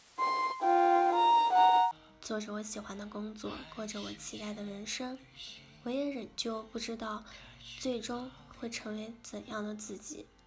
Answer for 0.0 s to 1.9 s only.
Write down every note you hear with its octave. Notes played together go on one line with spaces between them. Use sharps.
C6
F4 G5
A#5
F#5 A#5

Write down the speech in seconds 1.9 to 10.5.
做着我喜欢的工作，过着我期待的人生。我也仍旧不知道最终会成为怎样的自己，